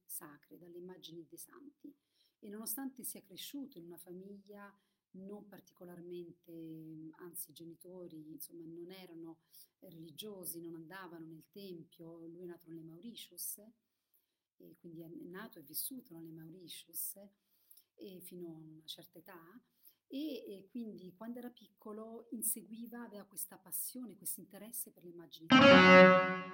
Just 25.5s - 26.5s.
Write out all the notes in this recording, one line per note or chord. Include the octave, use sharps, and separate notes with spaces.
C4
C#4
F#3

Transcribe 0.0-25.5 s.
sacre, dalle immagini dei santi. E nonostante sia cresciuto in una famiglia non particolarmente, anzi i genitori insomma non erano religiosi, non andavano nel tempio, lui è nato nelle Mauritius e quindi è nato e vissuto nelle Mauritius e fino a una certa età e, e, quindi quando era piccolo inseguiva, aveva questa passione, questo interesse per le immagini